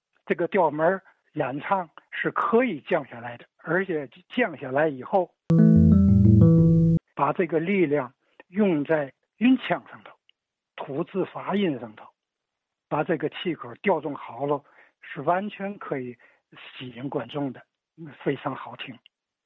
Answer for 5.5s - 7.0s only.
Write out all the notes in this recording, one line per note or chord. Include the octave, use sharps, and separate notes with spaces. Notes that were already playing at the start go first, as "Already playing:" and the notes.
Already playing: E3
A3
F2
G3
A2
A2
E3
G1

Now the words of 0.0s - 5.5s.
这个调门演唱是可以降下来的，而且降下来以后，